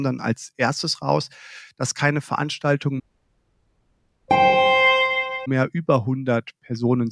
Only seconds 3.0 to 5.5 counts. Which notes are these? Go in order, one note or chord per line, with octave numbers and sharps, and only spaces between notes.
C5 G5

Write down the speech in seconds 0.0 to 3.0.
dann als erstes raus, dass keine Veranstaltungen